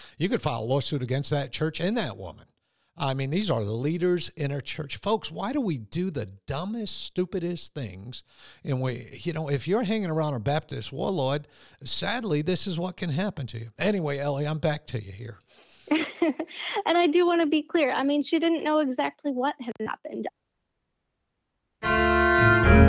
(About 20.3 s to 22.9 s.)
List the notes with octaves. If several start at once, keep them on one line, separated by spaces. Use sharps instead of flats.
D2 A3 F4
A2
D#1 F#2 C#3 A3